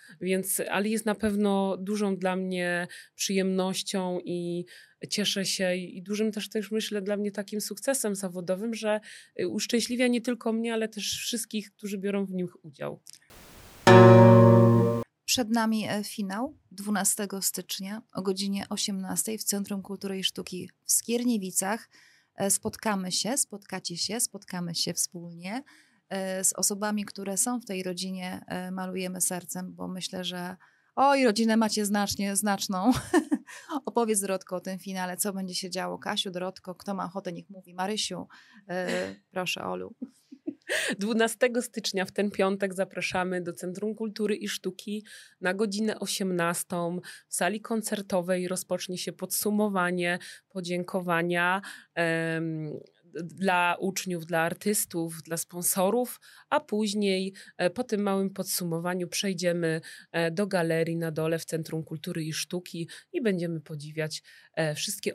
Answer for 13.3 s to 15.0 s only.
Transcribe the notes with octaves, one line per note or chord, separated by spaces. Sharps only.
A#2 F#3